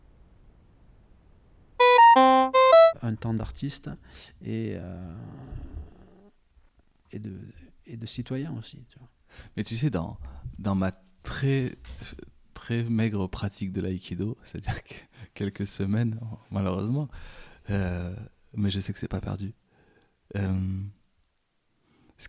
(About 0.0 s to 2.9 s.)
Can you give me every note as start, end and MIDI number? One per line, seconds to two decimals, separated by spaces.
1.80 1.98 71
1.98 2.16 82
2.16 2.44 60
2.54 2.68 72
2.72 2.87 76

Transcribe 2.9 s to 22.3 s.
un temps d'artiste et, et, de, et citoyen aussi. Mais tu sais, dans, ma très, très maigre pratique de l'aïkido, c'est-à-dire que quelques semaines, malheureusement, euh, mais je sais que c'est pas perdu. euh, ce